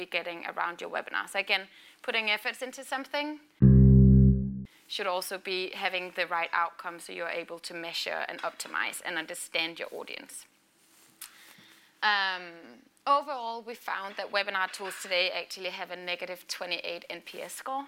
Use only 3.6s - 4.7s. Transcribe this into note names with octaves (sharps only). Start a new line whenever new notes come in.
C2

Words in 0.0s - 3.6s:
be getting around your webinar. So again, putting efforts into something